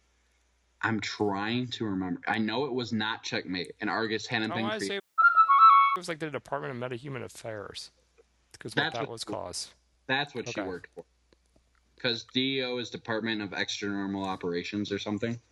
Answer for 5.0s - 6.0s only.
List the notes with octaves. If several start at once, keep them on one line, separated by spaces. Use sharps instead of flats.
E6
F6
E6
C#6
E6
C#6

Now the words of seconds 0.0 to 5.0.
I'm trying to remember. I know it was not Checkmate, and Argus hadn't I been want to say it